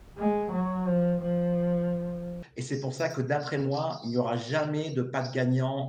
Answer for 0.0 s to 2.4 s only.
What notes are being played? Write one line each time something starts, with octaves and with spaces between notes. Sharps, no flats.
G#3
F#3
F3
F3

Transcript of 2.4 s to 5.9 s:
Et c'est pour ça que d'après moi, il n'y aura jamais de pas de gagnant